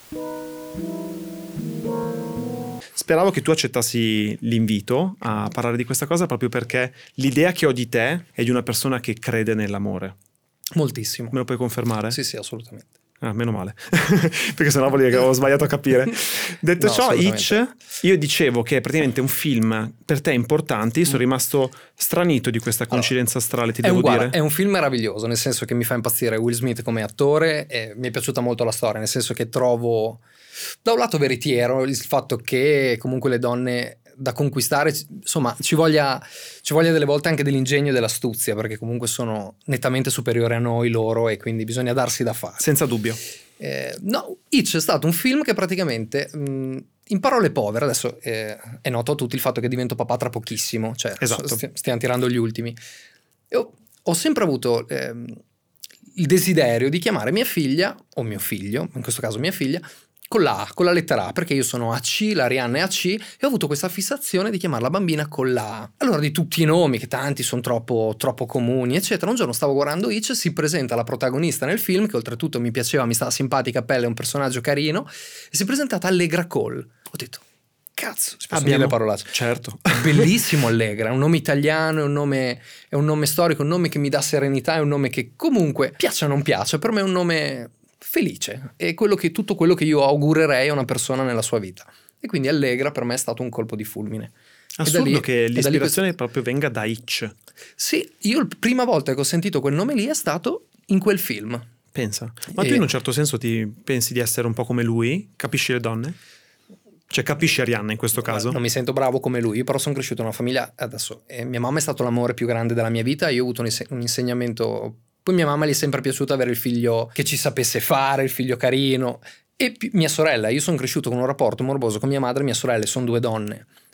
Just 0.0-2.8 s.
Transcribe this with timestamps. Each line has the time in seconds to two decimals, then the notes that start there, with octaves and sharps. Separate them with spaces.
0.12 D#4 B4
0.75 F3 G3 D#4 E4
1.56 D#3 E3 G#3 A#3
1.84 A#3 A4 A#4 C5 C#5
2.03 E3
2.36 A#2 B3